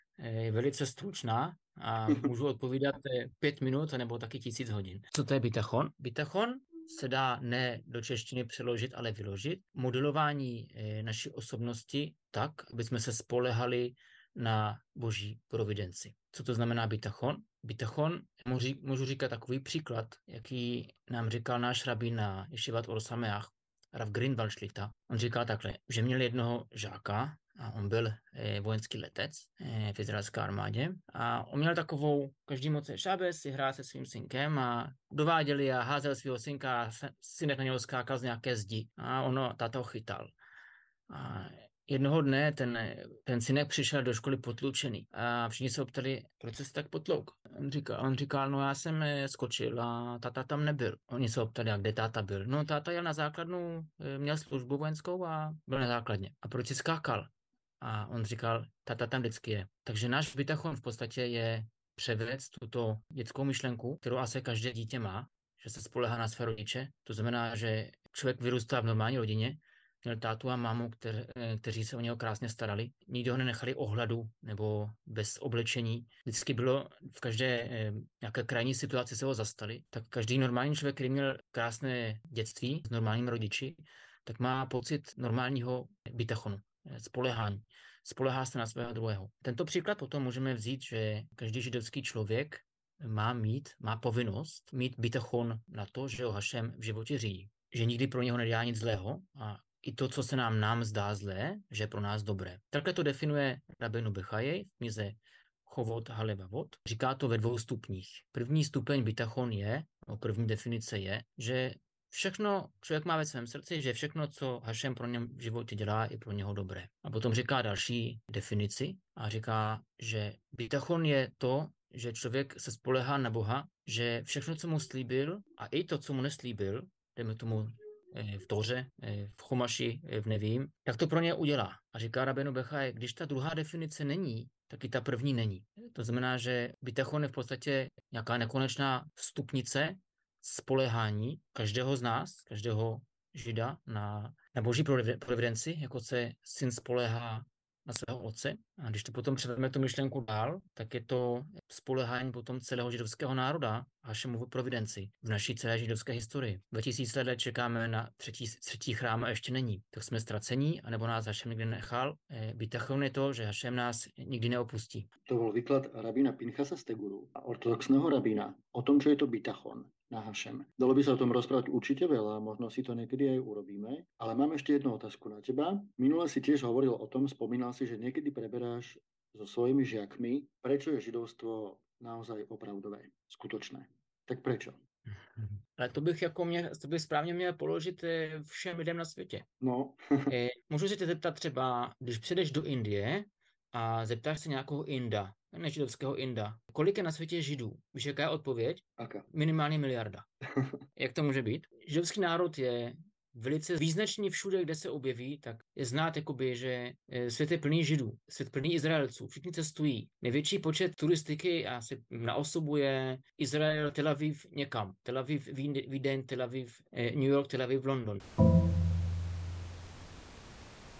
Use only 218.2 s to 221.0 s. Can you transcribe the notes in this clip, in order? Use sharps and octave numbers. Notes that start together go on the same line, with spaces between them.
F2 A2 E3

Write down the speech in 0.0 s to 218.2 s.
je velice stručná a můžu odpovídat pět minut nebo taky tisíc hodin. Co to je bitachon? Bitachon se dá ne do češtiny přeložit, ale vyložit. Modelování eh, naší osobnosti tak, aby jsme se spolehali na boží providenci. Co to znamená bitachon? Bitachon, můžu říkat takový příklad, jaký nám říkal náš rabín na Yeshivat Orsameach, Rav Grindwald-Šlita. On říkal takhle, že měl jednoho žáka, a on byl eh, vojenský letec eh, v izraelské armádě a on měl takovou, každý moc šábes si hrát se svým synkem a dováděli a házel svého synka a synek na něho skákal z nějaké zdi a ono, táta ho chytal. A jednoho dne ten, ten synek přišel do školy potlučený a všichni se optali, proč se tak potlouk. On říkal, on říkal, no já jsem eh, skočil a táta tam nebyl. Oni se optali, a kde táta byl. No táta jel na základnu, eh, měl službu vojenskou a byl na základně. A proč si skákal? A on říkal, táta tam vždycky je. Takže náš vytachon v podstatě je převést tuto dětskou myšlenku, kterou asi každé dítě má, že se spolehá na své rodiče. To znamená, že člověk vyrůstá v normální rodině, měl tátu a mámu, kter, eh, kteří se o něho krásně starali. Nikdy ho nenechali ohladu nebo bez oblečení. Vždycky bylo v každé eh, nějaké krajní situaci se ho zastali. Tak každý normální člověk, který měl krásné dětství s normálním rodiči, tak má pocit normálního bitachonu, eh, spolehání. Spolehá se na svého druhého. Tento příklad potom můžeme vzít, že každý židovský člověk má mít, má povinnost mít bitachon na to, že ho Hašem v životě řídí že nikdy pro něho nedělá nic zlého a i to, co se nám nám zdá zlé, že je pro nás dobré. Takhle to definuje Rabenu Bechajej v knize Chovot Halevavot. Říká to ve dvou stupních. První stupeň bitachon je, no první definice je, že všechno člověk má ve svém srdci, že všechno, co Hašem pro něm v životě dělá, je pro něho dobré. A potom říká další definici a říká, že bitachon je to, že člověk se spolehá na Boha, že všechno, co mu slíbil a i to, co mu neslíbil, dejme tomu v Toře, eh, v Chomaši, eh, v Nevím, tak to pro ně udělá. A říká Rabenu Bechaj, když ta druhá definice není, tak i ta první není. To znamená, že bitachon je v podstatě nějaká nekonečná stupnice spolehání každého z nás, každého žida na, na boží providenci, jako se syn spolehá na svého otce. A když to potom předáme tu myšlenku dál, tak je to spolehání potom celého židovského národa Hašemovu providenci v naší celé židovské historii. 2000 let čekáme na třetí, třetí chrám a ještě není. Tak jsme ztracení, anebo nás Hašem nikdy nechal. Bitachon je to, že Hašem nás nikdy neopustí. To byl výklad rabína Pinchasa Steguru a ortodoxného rabína o tom, čo je to bitachon na Hašem. Dalo by sa o tom rozprávať určite veľa, možno si to niekedy aj urobíme, ale mám ešte jednu otázku na teba. Minule si tiež hovoril o tom, spomínal si, že niekedy preberáš so svojimi žiakmi, prečo je židovstvo naozaj opravdové, skutočné. Tak prečo? Ale to bych jako mě, to bych správně měl položit eh, všem lidem na světě. No. Eh, můžu se tě zeptat třeba, když přijdeš do Indie a zeptáš se nějakého Inda, nežidovského Inda, kolik je na světě židů? Víš, jaká je odpověď? Aka. Minimálně miliarda. Jak to může být? Židovský národ je velice význačný všude, kde se objeví, tak je znát, jakoby, že e, svět je plný židů, svět plný Izraelců, všichni cestují. Největší počet turistiky asi naosobuje Izrael, Tel Aviv někam. Tel Aviv, Vídeň, Tel Aviv, e, New York, Tel Aviv, London.